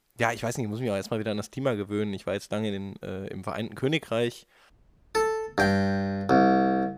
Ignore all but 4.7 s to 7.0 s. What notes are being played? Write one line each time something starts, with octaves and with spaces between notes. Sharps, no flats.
A4
G2 G5
C2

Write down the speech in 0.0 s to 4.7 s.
ja, ich weiß nicht, ich muss mich auch erstmal wieder an das Thema gewöhnen. Ich war jetzt lange in, äh, im Vereinten Königreich